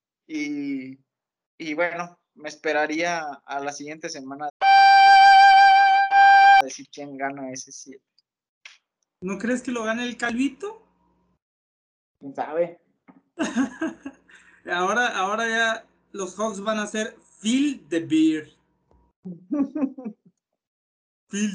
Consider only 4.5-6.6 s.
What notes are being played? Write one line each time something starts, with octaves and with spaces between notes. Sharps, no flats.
G5
G5